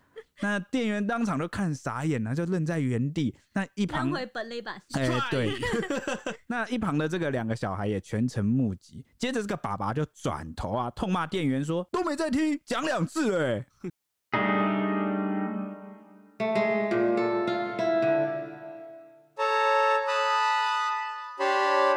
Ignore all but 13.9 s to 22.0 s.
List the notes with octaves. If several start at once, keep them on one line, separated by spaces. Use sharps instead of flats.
G3 A3 D4 D#4 G#4
A3
G#3
A#2
A4
F4
E4
D3
A4 C#5 A5 A#5
A5 B5 D#6 F#6
D4 G4 C#5 A5 B5 C6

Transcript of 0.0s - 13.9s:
那店员当场就看傻眼了，就愣在原地。那一旁回本垒板，哎、欸，对。那一旁的这个两个小孩也全程目击。接着这个爸爸就转头啊，痛骂店员说：“都没在听，讲两次哎、欸。